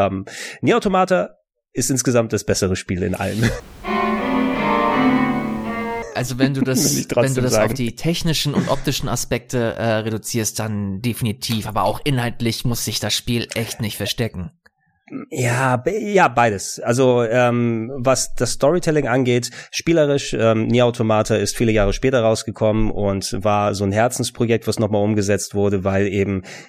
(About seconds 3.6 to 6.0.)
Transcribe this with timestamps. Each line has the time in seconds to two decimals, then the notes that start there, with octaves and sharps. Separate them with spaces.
3.84 G3 A3 F4 F#4
4.16 C3 F#3 A3 B3 D4
4.53 D#3 G#3 A#3 D4 F4 A4
4.90 A2 D3 B3 C4 F#4
5.26 A2
5.64 A#3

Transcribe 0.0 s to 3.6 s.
Ähm, Nier Automata ist insgesamt das bessere Spiel in allem.